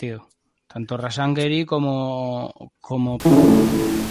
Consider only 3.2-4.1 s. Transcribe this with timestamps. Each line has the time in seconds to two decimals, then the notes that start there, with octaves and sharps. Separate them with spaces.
3.25 E3
3.30 C#3
3.36 D3
3.41 F#2
3.47 A2